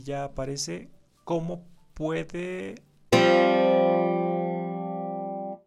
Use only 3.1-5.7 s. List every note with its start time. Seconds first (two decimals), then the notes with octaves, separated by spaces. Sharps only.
3.12 F3 G3 C4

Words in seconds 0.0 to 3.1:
ya aparece cómo puede,